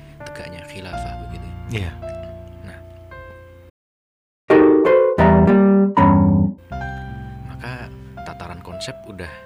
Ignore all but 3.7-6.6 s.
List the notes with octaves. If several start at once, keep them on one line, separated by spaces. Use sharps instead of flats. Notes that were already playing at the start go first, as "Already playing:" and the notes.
D#4 F#4 G4 A4 A#4 D#5
F#4 A4 B4 C5
E2 G3 B4 D#5 E5 A#5
G3 A#3
E2 G2 C#4 A#5 B5